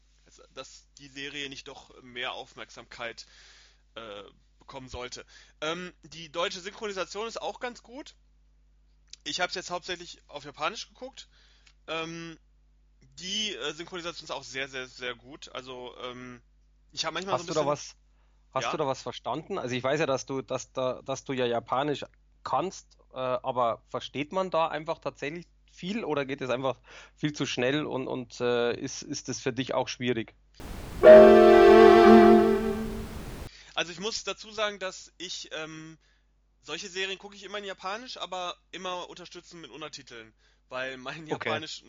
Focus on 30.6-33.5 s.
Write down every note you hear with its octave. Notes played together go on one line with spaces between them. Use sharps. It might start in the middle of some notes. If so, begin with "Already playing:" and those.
A3 F4 G4 G#4 B4 D#5